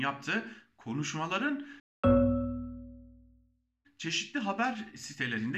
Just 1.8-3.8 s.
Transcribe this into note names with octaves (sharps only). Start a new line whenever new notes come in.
A#1 G2 B3 C#5 E6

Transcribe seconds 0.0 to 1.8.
yaptığı konuşmaların